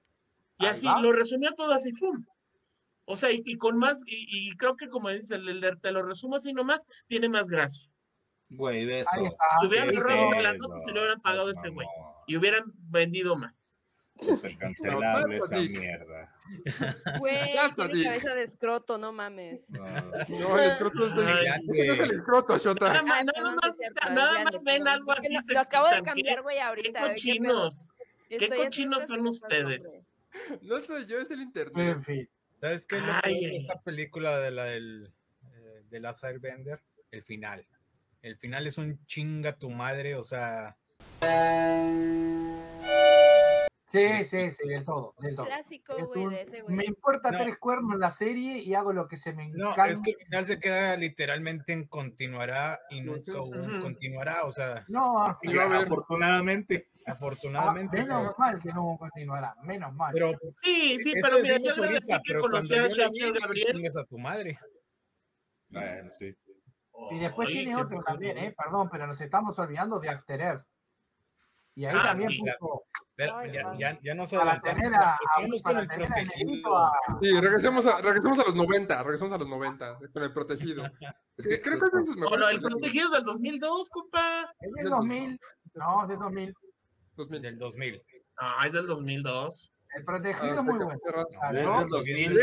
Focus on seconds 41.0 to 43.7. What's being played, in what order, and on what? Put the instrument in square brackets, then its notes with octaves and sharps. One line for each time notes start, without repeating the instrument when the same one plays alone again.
[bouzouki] E3
[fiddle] D5 F#5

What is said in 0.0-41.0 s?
Y así lo resumió todo así, ¡fum! O sea, y, con más, y, creo que como dices, el, el, te lo resumo así nomás, tiene más gracia. Güey, de eso. Si hubieran agarrado la nota, se lo hubieran pagado ese güey. Y hubieran vendido más. Cancelable esa mierda. Güey, tiene cabeza de escroto, no mames. No, no el escroto es, de, este es el escroto, Shota. Nada, más, nada más, nada más ven algo así. Lo, lo acabo de cambiar, güey, ahorita. Qué cochinos. Qué cochinos son ustedes. No soy yo, es el internet. En fin. ¿Sabes qué es lo que esta película de la del eh, de la Bender? El final. El final es un chinga tu madre, o sea.